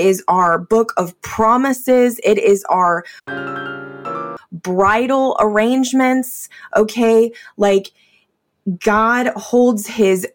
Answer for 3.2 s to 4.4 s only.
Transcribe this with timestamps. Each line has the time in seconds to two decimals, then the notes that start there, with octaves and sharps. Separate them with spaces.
3.27 C#3 G3 C#4 F4 G6
3.37 F6
3.47 E6
3.56 G6
3.66 F6
4.05 E3 A#3 C#4 F4 E6
4.15 D6